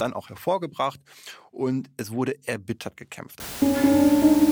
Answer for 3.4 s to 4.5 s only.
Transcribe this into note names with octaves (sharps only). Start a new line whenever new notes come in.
C#4
C#4
D4
D#4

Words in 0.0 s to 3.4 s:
dann auch hervorgebracht und es wurde erbittert gekämpft.